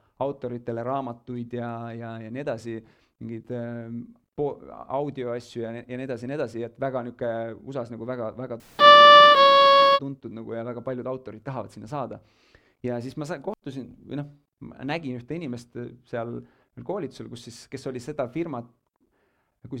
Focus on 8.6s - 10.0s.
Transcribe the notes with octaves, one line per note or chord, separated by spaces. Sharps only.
D5
C#5